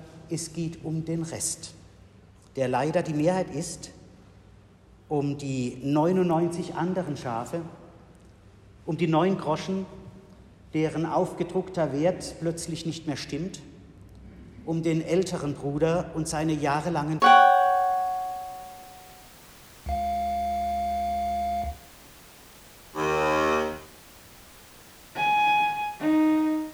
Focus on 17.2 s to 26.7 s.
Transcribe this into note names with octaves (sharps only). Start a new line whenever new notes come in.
C#5 F#5 G5
C#2 F5
D#2
G#5
D#4